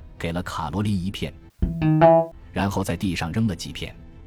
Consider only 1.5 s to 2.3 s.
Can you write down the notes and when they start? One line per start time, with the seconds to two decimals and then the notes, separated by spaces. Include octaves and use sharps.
1.62 E3
1.81 D#3
2.01 E3